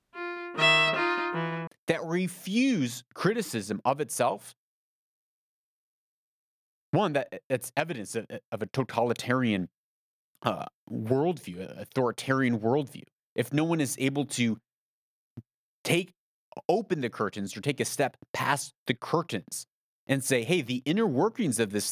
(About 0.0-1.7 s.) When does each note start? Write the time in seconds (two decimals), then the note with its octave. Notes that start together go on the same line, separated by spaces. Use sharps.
0.15 F4
0.56 D#3 E5
0.96 D#4 F4
1.33 E3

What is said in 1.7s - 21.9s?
that refuse criticism of itself, one that that's evidence of, of a totalitarian uh, worldview, authoritarian worldview. If no one is able to take open the curtains or take a step past the curtains and say, hey, the inner workings of this